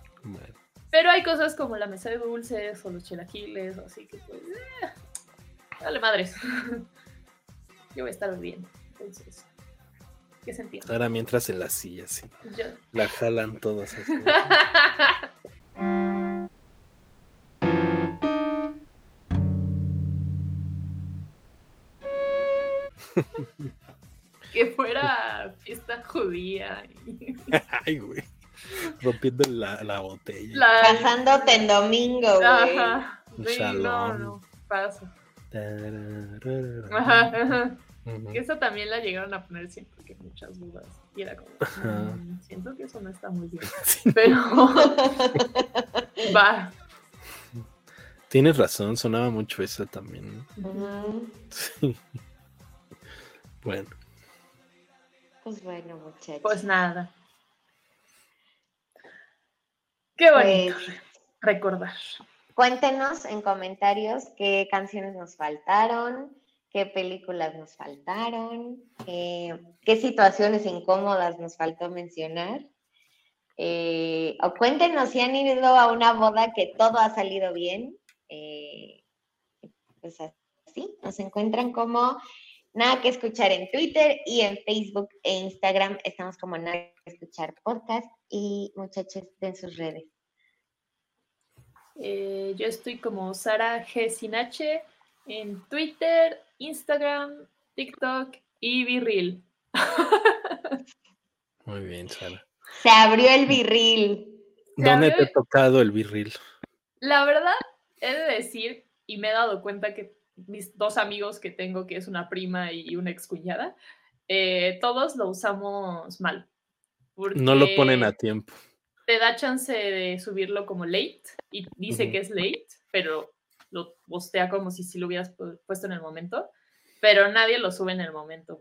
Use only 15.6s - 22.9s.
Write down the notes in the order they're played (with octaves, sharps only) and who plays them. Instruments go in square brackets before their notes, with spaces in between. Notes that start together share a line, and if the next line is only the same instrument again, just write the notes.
[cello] G3 F4
[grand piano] F#2 E3 F3
D4 D#4
[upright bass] F#2 D3
[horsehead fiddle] C#5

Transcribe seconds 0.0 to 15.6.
Pero hay cosas como la mesa de dulces o los chilaquiles, así que pues, eh, dale madres. Yo voy a estar bien, entonces, ¿qué sentido? Ahora mientras en la silla, sí. La jalan todas.